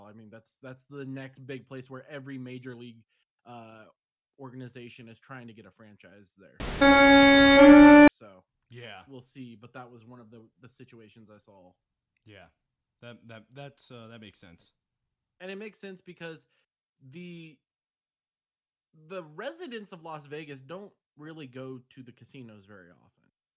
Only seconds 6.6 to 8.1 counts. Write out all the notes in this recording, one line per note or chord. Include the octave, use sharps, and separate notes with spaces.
C#4
D4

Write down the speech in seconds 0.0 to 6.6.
I mean, that's that's the next big place where every major league uh, organization is trying to get a franchise there.